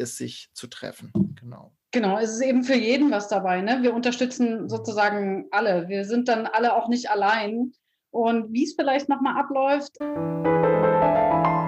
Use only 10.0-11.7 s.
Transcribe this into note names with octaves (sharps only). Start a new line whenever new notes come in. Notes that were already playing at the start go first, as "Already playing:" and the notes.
Already playing: D4
E3
E3 G#4 B4
A4 C5
G#3
A4 C5
A5
D4 E5 G#5
F5 A5
E3 G#5 B5
A5 C6